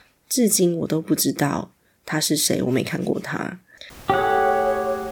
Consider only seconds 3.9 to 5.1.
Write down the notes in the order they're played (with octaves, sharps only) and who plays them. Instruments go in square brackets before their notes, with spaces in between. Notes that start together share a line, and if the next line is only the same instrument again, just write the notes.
[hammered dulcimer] A2 F#3 G#4 [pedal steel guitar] G4 F#5 [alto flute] C#5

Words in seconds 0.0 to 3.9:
至今我都不知道他是谁，我没看过他，